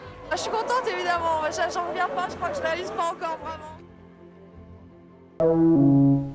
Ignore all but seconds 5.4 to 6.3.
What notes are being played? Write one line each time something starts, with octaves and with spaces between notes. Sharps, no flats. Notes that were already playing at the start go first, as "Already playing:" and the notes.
Already playing: E3
C#3